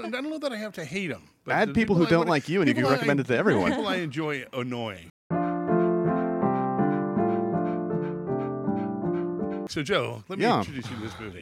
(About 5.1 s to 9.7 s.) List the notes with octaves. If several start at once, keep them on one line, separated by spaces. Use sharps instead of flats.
F3 D4 F4
F3 A3 F4
F3 A3 C4 F4
C3 G3 C4 G4
D3 G3 D4 F4
A2 G3 F4 A4
F3 A3 D4 F4
D3 F3 D4 A4
C3 A3 D4 G4
A2 G3 D4
F3 D4 F4
G3 D4 F4 A4